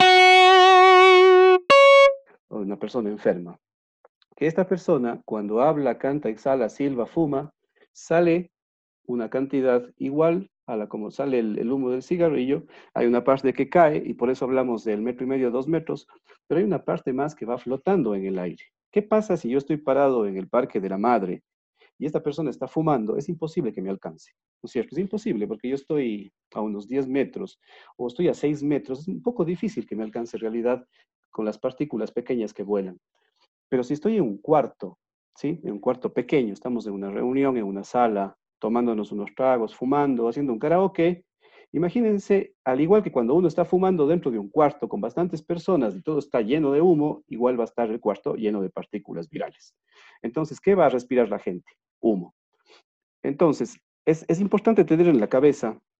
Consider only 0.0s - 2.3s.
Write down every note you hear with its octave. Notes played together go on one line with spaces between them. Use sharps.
F#4
C#5